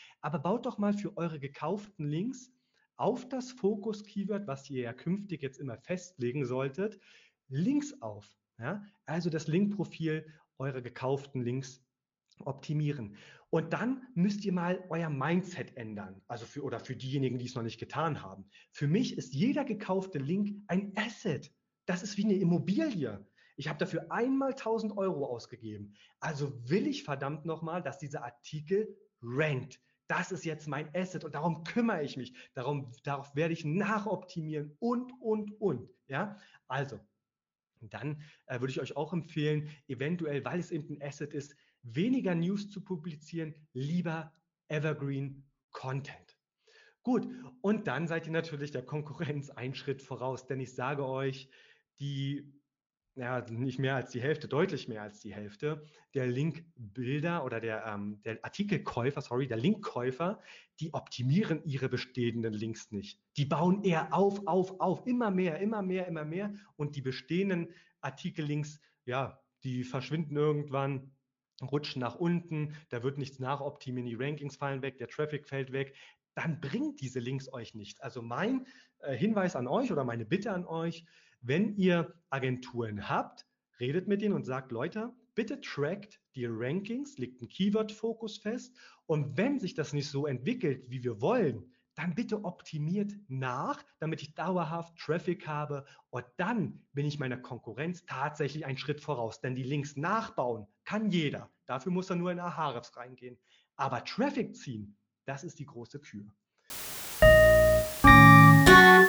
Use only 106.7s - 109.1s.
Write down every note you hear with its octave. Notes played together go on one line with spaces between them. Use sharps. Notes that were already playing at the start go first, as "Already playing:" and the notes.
A#1 D#5
A2 D#3 C#4 D6 A#6
F#3 A3 F#4 A6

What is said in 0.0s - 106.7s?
Aber baut doch mal für eure gekauften Links auf das Fokus-Keyword, was ihr ja künftig jetzt immer festlegen solltet, Links auf. Ja? Also das Linkprofil eurer gekauften Links optimieren. Und dann müsst ihr mal euer Mindset ändern. Also für, oder für diejenigen, die es noch nicht getan haben. Für mich ist jeder gekaufte Link ein Asset. Das ist wie eine Immobilie. Ich habe dafür einmal 1000 Euro ausgegeben. Also will ich verdammt nochmal, dass dieser Artikel rankt. Das ist jetzt mein Asset und darum kümmere ich mich. Darum, darauf werde ich nachoptimieren und, und, und. Ja, also, dann äh, würde ich euch auch empfehlen, eventuell, weil es eben ein Asset ist, weniger News zu publizieren, lieber Evergreen Content. Gut, und dann seid ihr natürlich der Konkurrenz einen Schritt voraus, denn ich sage euch, die ja, nicht mehr als die Hälfte, deutlich mehr als die Hälfte der Linkbilder oder der, ähm, der Artikelkäufer, sorry, der Linkkäufer, die optimieren ihre bestehenden Links nicht. Die bauen eher auf, auf, auf, immer mehr, immer mehr, immer mehr und die bestehenden Artikellinks, ja, die verschwinden irgendwann rutschen nach unten, da wird nichts nachoptimieren, die Rankings fallen weg, der Traffic fällt weg, dann bringt diese Links euch nicht. Also mein äh, Hinweis an euch oder meine Bitte an euch, wenn ihr Agenturen habt, redet mit denen und sagt, Leute, bitte trackt die Rankings, legt einen Keyword-Fokus fest und wenn sich das nicht so entwickelt, wie wir wollen, dann bitte optimiert nach, damit ich dauerhaft Traffic habe und dann bin ich meiner Konkurrenz tatsächlich einen Schritt voraus. Denn die Links nachbauen kann jeder. Dafür muss er nur in Ahrefs reingehen. Aber Traffic ziehen, das ist die große Kür.